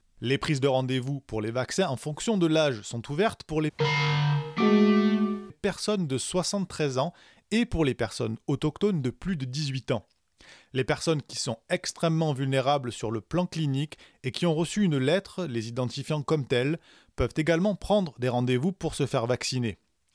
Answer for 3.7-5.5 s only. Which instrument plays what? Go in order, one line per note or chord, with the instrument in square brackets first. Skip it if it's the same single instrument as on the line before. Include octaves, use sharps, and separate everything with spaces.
[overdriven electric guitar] D3 B5 [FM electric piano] A#4
[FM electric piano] G#3 F#4 D6 [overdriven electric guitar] A3